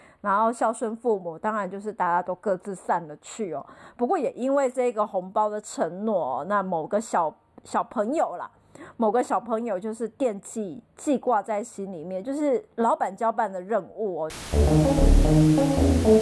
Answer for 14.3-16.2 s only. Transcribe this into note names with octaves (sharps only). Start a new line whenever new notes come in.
D2
D#3
C#4
D1
D#3
C#4
E2
A3